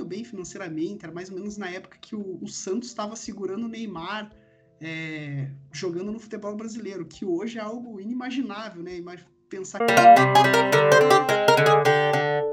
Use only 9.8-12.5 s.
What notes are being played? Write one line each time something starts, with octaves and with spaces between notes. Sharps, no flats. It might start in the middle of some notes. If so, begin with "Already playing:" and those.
Already playing: A#3
G3
F4
C3 G4
G#4
G3
A#4
D3 A#4
C5
C4
G4
G#3 A#4
A#4
D3
G#4
D3 G4
D3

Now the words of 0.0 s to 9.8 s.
bem financeiramente, era mais ou menos na época que o, o Santos estava segurando o Neymar é, jogando no futebol brasileiro, que hoje é algo inimaginável, né? Pensar